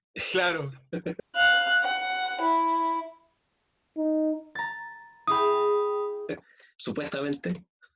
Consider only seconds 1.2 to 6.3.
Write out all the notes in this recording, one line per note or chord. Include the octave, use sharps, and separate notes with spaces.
F5 F#6
F#5
E4
D#4
A#5 A6
E4 G#4 G5 B5 D#6